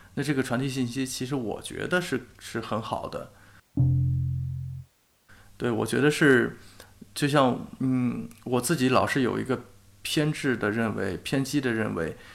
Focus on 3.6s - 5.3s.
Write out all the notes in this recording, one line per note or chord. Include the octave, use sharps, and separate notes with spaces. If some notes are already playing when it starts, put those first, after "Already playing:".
F1 C3 D4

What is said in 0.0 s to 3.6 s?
那这个传递信息其实我觉得是是很好的。